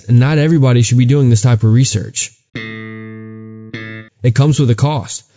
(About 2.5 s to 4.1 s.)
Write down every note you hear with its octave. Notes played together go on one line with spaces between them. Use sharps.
A2
A2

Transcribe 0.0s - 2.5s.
and Not everybody should be doing this type of research.